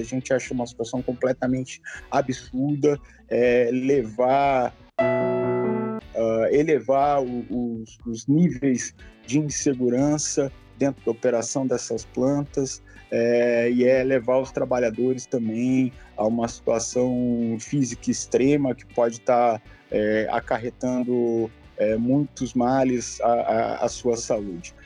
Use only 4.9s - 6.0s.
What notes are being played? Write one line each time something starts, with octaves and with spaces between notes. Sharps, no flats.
B2 E5
F#3
B2
A3